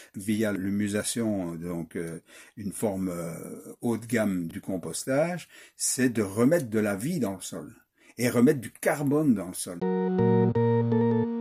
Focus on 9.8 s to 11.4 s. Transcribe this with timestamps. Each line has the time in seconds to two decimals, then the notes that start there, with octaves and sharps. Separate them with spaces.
9.82 F#3 A#4
10.19 A#2 A#4
10.55 A#2 A#4
10.92 A#3 A4
11.01 A#4
11.11 A4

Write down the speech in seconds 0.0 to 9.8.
via l'humusation, donc euh, une forme euh, haut de gamme du compostage, c'est de remettre de la vie dans le sol et remettre du carbone dans le sol.